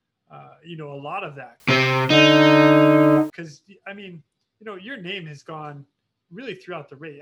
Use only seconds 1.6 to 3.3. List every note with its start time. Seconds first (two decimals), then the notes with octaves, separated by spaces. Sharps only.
1.69 C3 C4
2.10 D3 D#4